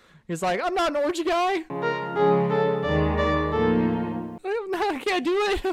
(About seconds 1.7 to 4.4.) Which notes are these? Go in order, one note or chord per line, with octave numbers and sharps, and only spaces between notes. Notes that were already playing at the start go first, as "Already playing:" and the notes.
Already playing: C#3 F3 G#3
A#4
C#3 F3 G#3 C#4 G#4
A4
D#2 D#3 G#3 D5
D5
A2 F3 A#3 D#4 A4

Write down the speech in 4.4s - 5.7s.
I'm not, I can't do it.